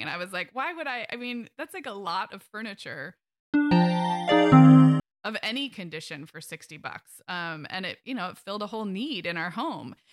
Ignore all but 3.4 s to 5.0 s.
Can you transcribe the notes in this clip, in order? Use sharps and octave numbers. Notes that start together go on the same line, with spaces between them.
D4
F3 G5 A5 A#5
D#4 G#4 D5 F5
D#3 C4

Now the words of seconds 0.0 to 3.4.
And I was like, why would I? I mean, that's like a lot of furniture